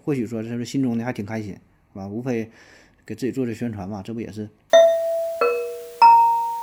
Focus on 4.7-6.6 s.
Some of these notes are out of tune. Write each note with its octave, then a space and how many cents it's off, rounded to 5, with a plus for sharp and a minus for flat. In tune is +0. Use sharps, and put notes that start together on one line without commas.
E5 +10
A#4 +45
A#5 -10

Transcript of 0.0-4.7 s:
或许说这是心中呢还挺开心，是吧？无非给自己做这宣传嘛，这不也是